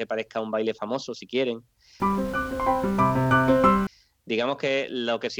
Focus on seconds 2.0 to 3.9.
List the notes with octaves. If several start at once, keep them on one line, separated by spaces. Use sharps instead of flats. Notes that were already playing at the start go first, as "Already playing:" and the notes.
G3 B5 D6
C4
C4 D6 F#6
C4
C6
C4 G5 B5
G3
C3 B5 D6
C3
C3 D6 F#6
C4
G3 C6 E6